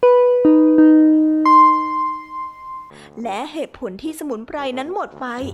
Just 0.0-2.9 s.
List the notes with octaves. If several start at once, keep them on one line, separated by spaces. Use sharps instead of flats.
B4
D#4
D#4
C6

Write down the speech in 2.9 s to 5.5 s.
และเหตุผลที่สมุนไพรนั้นหมดไป